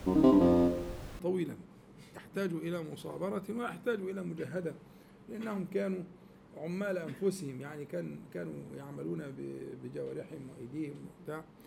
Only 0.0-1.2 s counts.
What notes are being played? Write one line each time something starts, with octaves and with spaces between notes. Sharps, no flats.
F#2
D#3
C3
G2
F2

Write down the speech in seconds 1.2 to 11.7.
طويلا يحتاج إلى مصابرة ويحتاج إلى مجاهدة لأنهم كانوا عمال أنفسهم يعني كان كانوا يعملون بجوارحهم وأيديهم وبتاع